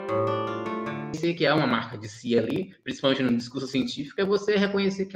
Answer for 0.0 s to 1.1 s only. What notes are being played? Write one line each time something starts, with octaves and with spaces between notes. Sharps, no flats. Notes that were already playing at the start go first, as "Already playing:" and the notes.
Already playing: G3 F4 C5
A2
D4
F4
A3
D3